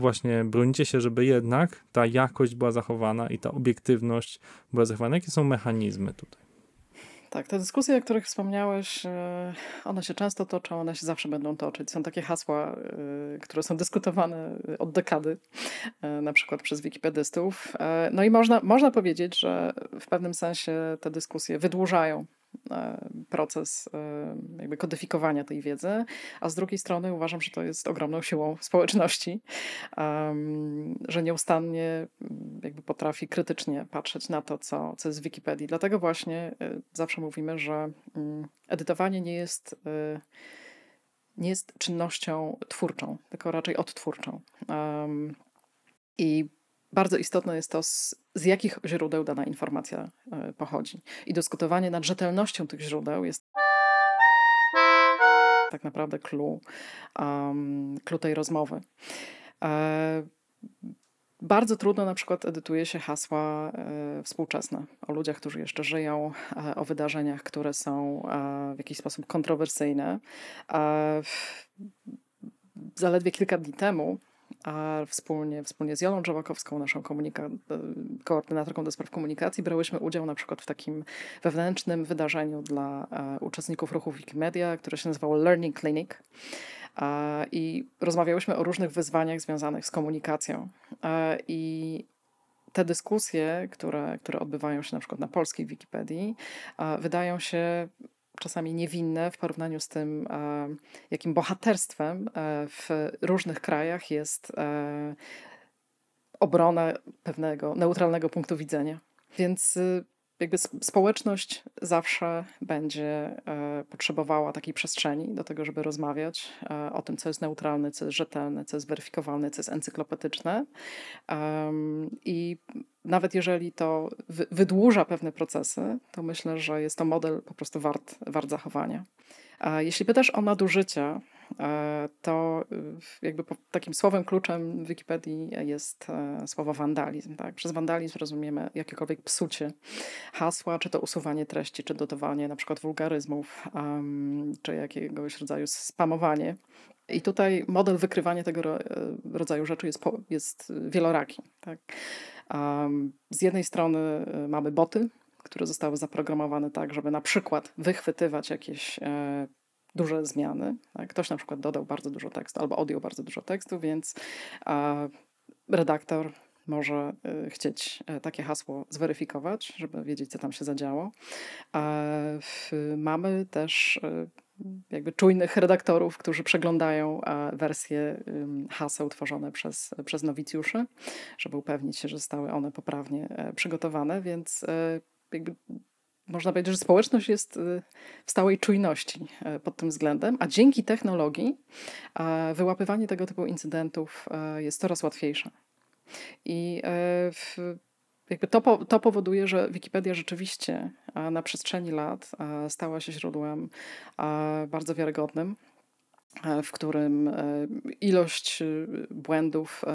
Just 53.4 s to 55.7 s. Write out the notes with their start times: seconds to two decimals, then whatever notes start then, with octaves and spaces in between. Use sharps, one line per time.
53.57 D5 G5
54.19 A#5
54.75 E4 C5
55.21 A#4 F#5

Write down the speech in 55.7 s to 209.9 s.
tak naprawdę clue, um, clue tej rozmowy. E, bardzo trudno na przykład edytuje się hasła e, współczesne o ludziach, którzy jeszcze żyją, e, o wydarzeniach, które są e, w jakiś sposób kontrowersyjne. Zaledwie kilka dni temu a wspólnie, wspólnie z Jolą Dżowakowską, naszą komunika- koordynatorką do spraw komunikacji, brałyśmy udział na przykład w takim wewnętrznym wydarzeniu dla e, uczestników ruchu Wikimedia, które się nazywało Learning Clinic. E, I rozmawiałyśmy o różnych wyzwaniach związanych z komunikacją. E, I te dyskusje, które, które odbywają się na przykład na polskiej Wikipedii, wydają się czasami niewinne w porównaniu z tym, e, jakim bohaterstwem e, w różnych krajach jest e, obrona pewnego neutralnego punktu widzenia. Więc jakby społeczność zawsze będzie potrzebowała takiej przestrzeni do tego, żeby rozmawiać o tym, co jest neutralne, co jest rzetelne, co jest weryfikowalne, co jest encyklopedyczne. I nawet jeżeli to wydłuża pewne procesy, to myślę, że jest to model po prostu wart, wart zachowania. A jeśli pytasz o nadużycia, to jakby takim słowem kluczem w Wikipedii jest słowo wandalizm. Tak? Przez wandalizm rozumiemy jakiekolwiek psucie hasła, czy to usuwanie treści, czy dodawanie na przykład wulgaryzmów, czy jakiegoś rodzaju spamowanie. I tutaj model wykrywania tego rodzaju rzeczy jest, jest wieloraki. Tak? Z jednej strony mamy boty, które zostały zaprogramowane tak, żeby na przykład wychwytywać jakieś e, duże zmiany. Tak? Ktoś na przykład dodał bardzo dużo tekstu albo odjął bardzo dużo tekstu, więc redaktor może e, chcieć e, takie hasło zweryfikować, żeby wiedzieć, co tam się zadziało. Mamy też jakby czujnych redaktorów, którzy przeglądają wersje haseł tworzone przez, przez nowicjuszy, żeby upewnić się, że zostały one poprawnie przygotowane, więc jakby można powiedzieć, że społeczność jest y, w stałej czujności pod tym względem, a dzięki technologii wyłapywanie tego typu incydentów jest coraz łatwiejsze. I jakby to, to powoduje, że Wikipedia rzeczywiście na przestrzeni lat stała się źródłem bardzo wiarygodnym w którym ilość błędów